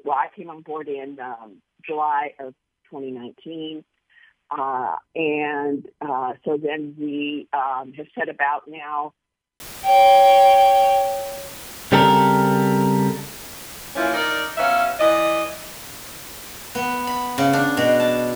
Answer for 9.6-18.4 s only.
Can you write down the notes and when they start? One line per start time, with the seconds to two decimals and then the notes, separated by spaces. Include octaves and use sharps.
9.84 C#5 G5
11.92 C#3 G3 C4 A4 A#4
13.96 E3 F3 A#3 C#4 E4
14.14 D#4 A#4 D5
14.57 F#3 B3 C#4 E5 F5
14.99 E3 D5 D#5
16.75 B3
17.07 B5
17.38 C#3
17.53 D4
17.77 B2
18.00 A5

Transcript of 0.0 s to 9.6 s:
Well, I came on board in um, July of 2019. Uh, and uh, so then we um, have set about now